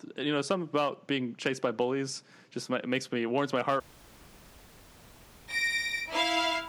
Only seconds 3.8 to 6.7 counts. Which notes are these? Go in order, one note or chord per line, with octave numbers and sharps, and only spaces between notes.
A#6 D7
E4 F5